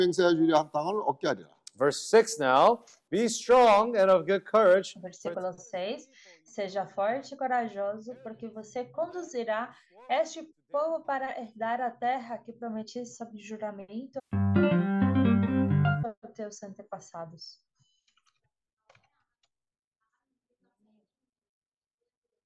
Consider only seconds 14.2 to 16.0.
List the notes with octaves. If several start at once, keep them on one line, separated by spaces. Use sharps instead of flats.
G2
G3 F4
D4
F3 F4
G3
G2 C4
C4
G3 A#3
A#3
G2 C4
D3
F5